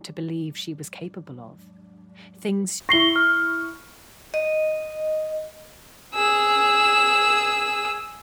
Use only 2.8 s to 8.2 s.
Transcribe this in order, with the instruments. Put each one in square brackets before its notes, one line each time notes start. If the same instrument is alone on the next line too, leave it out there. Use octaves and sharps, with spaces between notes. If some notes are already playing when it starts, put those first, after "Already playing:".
[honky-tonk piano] E4 C#6 [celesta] A#6 C7 G7
[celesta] F6
[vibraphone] D#5
[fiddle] G#4 E6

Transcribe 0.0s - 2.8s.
to believe she was capable of. Things